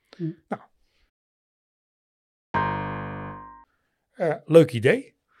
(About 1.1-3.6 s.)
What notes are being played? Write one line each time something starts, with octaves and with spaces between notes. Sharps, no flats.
G1 A#5 C6 G6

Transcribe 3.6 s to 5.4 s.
eh, leuk idee.